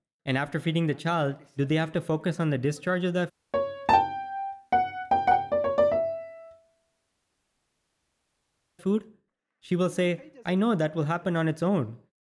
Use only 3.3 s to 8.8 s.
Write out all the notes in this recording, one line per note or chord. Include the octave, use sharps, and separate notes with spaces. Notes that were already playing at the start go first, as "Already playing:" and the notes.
C#5
A5
G5
F#5
G5
F#5
G5
D5
C#5
D5
E5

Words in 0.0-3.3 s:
And after feeding the child, do they have to focus on the discharge of that